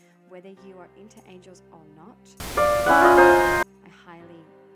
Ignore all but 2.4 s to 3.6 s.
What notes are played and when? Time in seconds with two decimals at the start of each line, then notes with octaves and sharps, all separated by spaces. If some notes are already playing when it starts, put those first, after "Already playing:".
2.57 D5 F5
2.86 C#4 E4 E5 F#5
3.01 F4 D#5
3.17 C5 D#5 A#5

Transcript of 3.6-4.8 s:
I highly,